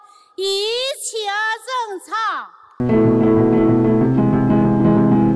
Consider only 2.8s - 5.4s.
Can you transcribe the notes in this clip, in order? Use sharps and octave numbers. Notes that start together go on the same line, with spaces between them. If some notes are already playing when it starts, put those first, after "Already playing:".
Already playing: B2
A3 E4
B2
A3 E4
B2
A3 E4
B2
A3 E4
C3
E3 G#3
C3
E3 G#3
C3
E3 G#3
C3
E3 G#3